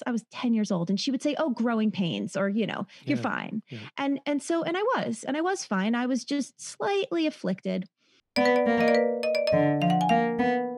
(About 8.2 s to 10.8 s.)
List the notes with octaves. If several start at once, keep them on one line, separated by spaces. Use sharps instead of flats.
B3 D5
B4
D5
A#3
D#5
D5
B4
D#5
D5
D#5
D3
F3 F5
F#5
G#5
A#3 F5
B3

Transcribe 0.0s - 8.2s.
I was 10 years old. And she would say, Oh, growing pains, or, you know, you're fine. Yeah. And and so, and I was, and I was fine. I was just slightly afflicted.